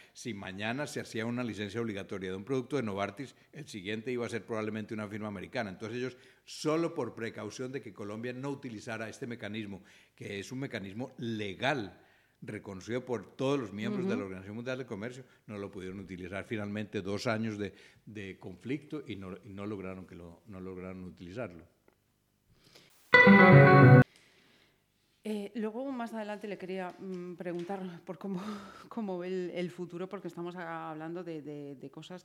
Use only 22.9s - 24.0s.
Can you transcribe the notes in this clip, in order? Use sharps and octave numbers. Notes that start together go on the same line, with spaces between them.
B4
G3
F#3
C#3
F#4
B2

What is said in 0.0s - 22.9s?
si mañana se hacía una licencia obligatoria de un producto de Novartis, el siguiente iba a ser probablemente una firma americana. Entonces ellos, solo por precaución de que Colombia no utilizara este mecanismo, que es un mecanismo legal, reconocido por todos los miembros de la Organización Mundial de Comercio, no lo pudieron utilizar. Finalmente, dos años de, conflicto y no, lograron que lo, no lograron utilizarlo.